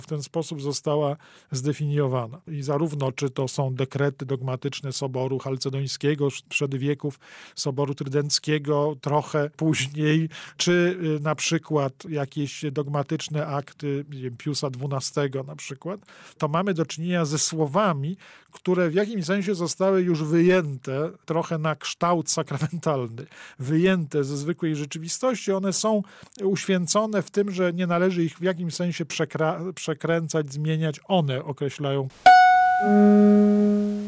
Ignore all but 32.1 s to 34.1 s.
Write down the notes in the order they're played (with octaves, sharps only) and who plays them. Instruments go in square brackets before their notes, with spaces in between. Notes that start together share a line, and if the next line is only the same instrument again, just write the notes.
[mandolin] F#5
[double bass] G#3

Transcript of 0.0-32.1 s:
w ten sposób została zdefiniowana. I zarówno czy to są dekrety dogmatyczne Soboru Chalcedońskiego sprzed wieków, Soboru Trydenckiego trochę później, czy y, na przykład jakieś dogmatyczne akty wiem, Piusa XII na przykład, to mamy do czynienia ze słowami, które w jakimś sensie zostały już wyjęte trochę na kształt sakramentalny, wyjęte ze zwykłej rzeczywistości. One są uświęcone w tym, że nie należy ich w jakimś sensie przekręcać, zmieniać. One określają